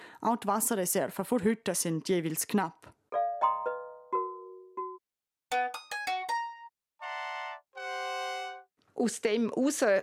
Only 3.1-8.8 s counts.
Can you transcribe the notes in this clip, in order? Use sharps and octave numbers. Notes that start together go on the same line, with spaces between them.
A4 D5 F5
D#5 G5 A#5 C6 D#6
B4 D#5
F#4 A#4
F#4
B3
D#6
G#5
F#4
A#5
D5 E5 F#5 A5 A#5 C6
G4 C5 F#5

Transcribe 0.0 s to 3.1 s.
Auch die Wasserreserven vor Hütten sind jeweils knapp.